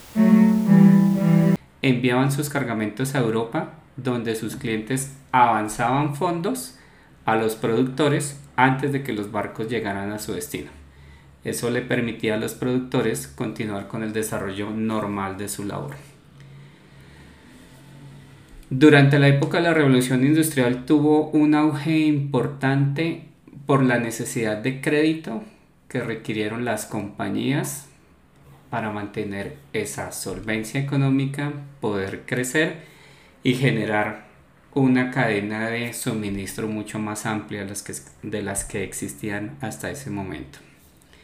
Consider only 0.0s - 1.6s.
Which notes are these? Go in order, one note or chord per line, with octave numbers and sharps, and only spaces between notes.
F#3 A3
E3 G3
E3 G3